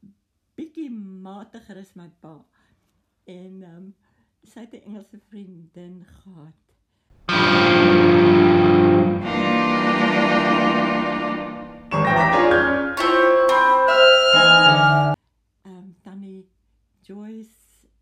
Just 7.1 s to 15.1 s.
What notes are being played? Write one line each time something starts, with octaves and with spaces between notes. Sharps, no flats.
G2 F3
E3 G3 A#3 D4 D#4 F4
G#1 C#6 E7
A1 G5 A#6
A#5 D6 A#6 B6
D4 F4 G#4 C#5 D5
C#4 F6 G6 G#6
C4 E4 F4 C#5
C4 B5
C5 E5 E6 F6
E3 D#4 G#5
D3 E5